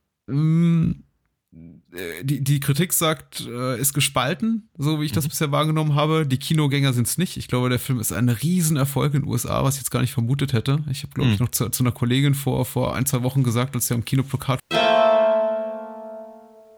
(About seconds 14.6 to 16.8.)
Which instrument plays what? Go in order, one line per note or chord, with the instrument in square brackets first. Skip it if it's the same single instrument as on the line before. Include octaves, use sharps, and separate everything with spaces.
[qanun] A3 A#3 C5 E5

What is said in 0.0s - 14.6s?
Ähm, äh, Die, die Kritik sagt, äh, ist gespalten, so wie ich das bisher wahrgenommen habe. Die Kinogänger sind es nicht. Ich glaube, der Film ist ein Riesenerfolg in den USA, was ich jetzt gar nicht vermutet hätte. Ich habe, glaube ich, Mhm. noch zu, zu einer Kollegin vor, vor ein, zwei Wochen gesagt, als er am Kinoplakat